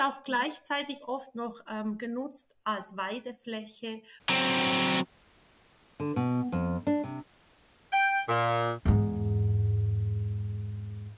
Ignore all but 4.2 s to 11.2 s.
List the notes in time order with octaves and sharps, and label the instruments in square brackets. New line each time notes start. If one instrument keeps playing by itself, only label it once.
[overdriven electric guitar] F#3 C4
[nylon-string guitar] D3
B2
F2
D4
C3
[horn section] G5
A#2
[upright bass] E2 G#2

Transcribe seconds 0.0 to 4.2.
auch gleichzeitig oft noch ähm, genutzt als Weidefläche